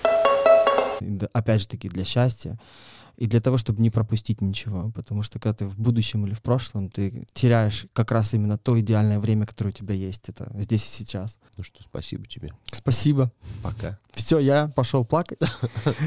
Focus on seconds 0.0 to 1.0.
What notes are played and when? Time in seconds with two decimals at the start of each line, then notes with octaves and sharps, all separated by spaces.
0.05 E5
0.25 C#5
0.46 E5
0.67 C#5
0.78 C5